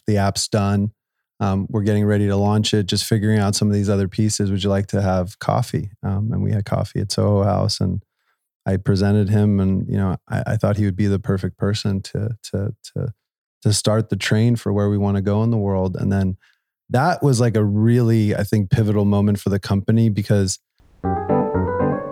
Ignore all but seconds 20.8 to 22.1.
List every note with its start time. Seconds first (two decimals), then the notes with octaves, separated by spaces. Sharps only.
21.04 F#2 G4
21.17 G#4
21.29 D3 G3 B3 A4
21.54 F#2 A#4
21.68 B4
21.80 D3 G3 B3 C5
21.92 C#5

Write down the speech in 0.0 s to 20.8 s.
The app's done. Um, we're getting ready to launch it. Just figuring out some of these other pieces. Would you like to have coffee?" Um, and we had coffee at Soho House, and I presented him, and you know, I, I thought he would be the perfect person to to to to start the train for where we want to go in the world, and then that was like a really i think pivotal moment for the company because